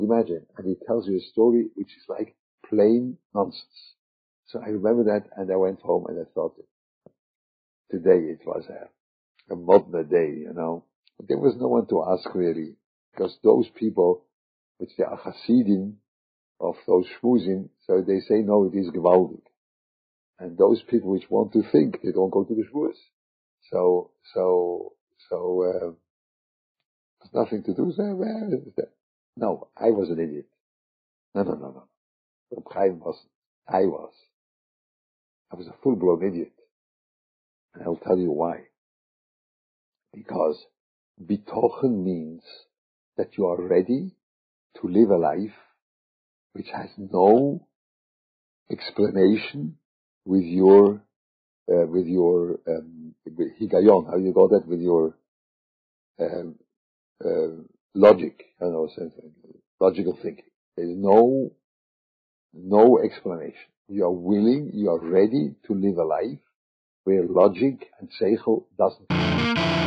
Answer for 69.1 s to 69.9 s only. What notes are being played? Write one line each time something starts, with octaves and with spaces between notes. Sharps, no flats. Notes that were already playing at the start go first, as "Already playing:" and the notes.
Already playing: F2 D3 F3
A3
A#3
F2 D3 F3 E4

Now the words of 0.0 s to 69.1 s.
imagine. And he tells you a story which is like plain nonsense. So I remember that and I went home and I thought, today it was a, a modern day, you know. But there was no one to ask really, because those people, which they are Hasidim of those shmuzim, so they say no, it is gewaldig. And those people which want to think, they don't go to the shvuas. So, so, so, uh, there's nothing to do. That? No, I was an idiot. No, no, no, no. Reb Chaim was, I was. I was a full-blown idiot. And I'll tell you why. Because bitochen means that you are ready to live a life which has no explanation with your uh, with your um, higayon, how you got that with your um, uh, logic, don't know, logical thinking. There is no no explanation. You are willing, you are ready to live a life where logic and seichel doesn't